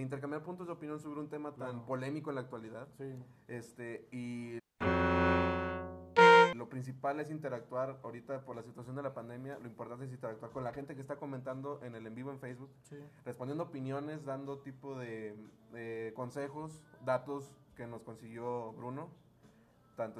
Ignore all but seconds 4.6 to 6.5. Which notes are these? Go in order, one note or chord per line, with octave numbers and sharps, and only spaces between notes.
F2 F#3
F3 A#4 C5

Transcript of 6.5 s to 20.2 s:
lo principal es interactuar ahorita por la situación de la pandemia. Lo importante es interactuar con la gente que está comentando en el en vivo en Facebook Sí. respondiendo opiniones, dando tipo de, de consejos, datos que nos consiguió Bruno, tanto